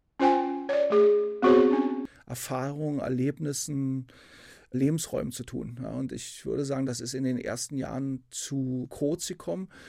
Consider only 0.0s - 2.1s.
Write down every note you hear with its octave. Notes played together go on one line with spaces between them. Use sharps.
C#4 F4 C5 G5 G#5
C#5 D5
A3 G#4
B3 C4 F#4 G#4 C5 C#5
C#4 D4